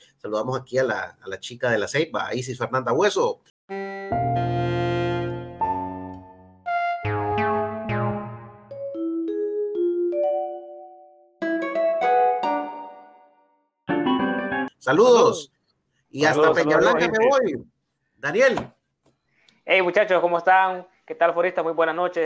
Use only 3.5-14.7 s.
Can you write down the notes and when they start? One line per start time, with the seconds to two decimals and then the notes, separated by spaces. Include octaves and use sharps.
3.70 G3
4.11 E1 F5
4.36 F3
5.61 F#2 A5
6.67 F5
7.05 G#2 G#4
7.38 A3
7.89 A#2 G#3
8.71 C#5
8.95 E4
9.28 G#4
9.75 F4
10.12 D5
10.23 F#5
11.42 E4
11.62 C#5
11.75 E5
12.01 G#4 B4 F#5
12.43 D4 A#5
13.89 F#3 D4 F4 A4
14.06 C4 F#4 B5 C#6
14.19 F#3 G3 B3 C5 D5
14.39 D5
14.52 C4 G4 C#5 F5 G#5